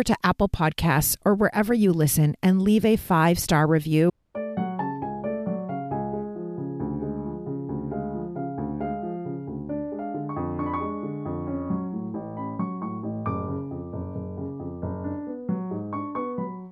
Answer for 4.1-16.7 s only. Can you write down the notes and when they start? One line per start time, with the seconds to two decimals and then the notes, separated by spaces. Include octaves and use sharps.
4.34 A3 D5
4.57 F#3 F#5
4.79 C#3 A5
5.01 C#2 G#5
5.24 A3 D5
5.46 F#3 D5
5.69 C#3 F5
5.91 C#2 G#5
6.13 G#3
6.35 F3
6.58 C#3
6.80 D2
7.02 G#3
7.25 F3
7.46 C#3
7.69 D2
7.91 G#3 F5
8.14 F3
8.35 C#3 F5
8.58 D2
8.80 G#3 F5
9.02 F3
9.25 C#3
9.47 D2
9.69 D4 D5
9.92 G#3
9.99 F5
10.14 D3
10.29 C#6
10.36 F2
10.59 D4 C#6
10.66 B5
10.74 C#6
10.81 G#3
11.03 D3
11.25 F2
11.47 C#4
11.70 F#3
11.92 A2
12.14 A1
12.37 C#4 B5
12.59 F#3 C#6
12.81 A2 C#6
13.03 A1
13.26 F#1 D6
13.48 C#3
13.71 F2
13.93 F#1
14.15 F#1
14.37 C#3
14.59 F2
14.82 F#1
15.04 D4
15.27 B3
15.49 F#3
15.71 G#2
15.93 D4 C#6
16.15 B3 C#6
16.38 F#3 B5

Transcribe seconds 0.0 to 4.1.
to Apple Podcasts or wherever you listen and leave a five star review